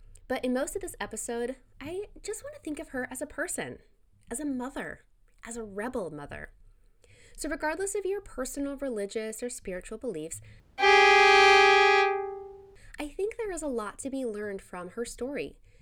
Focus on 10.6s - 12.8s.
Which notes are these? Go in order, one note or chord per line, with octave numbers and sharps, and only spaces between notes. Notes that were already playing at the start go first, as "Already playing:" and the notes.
G4 G#4